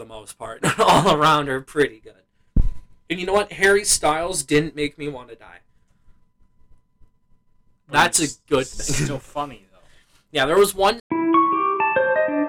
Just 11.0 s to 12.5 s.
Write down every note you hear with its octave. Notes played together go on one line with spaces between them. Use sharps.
E4
C#6
G4
A5
C5
D#5
D4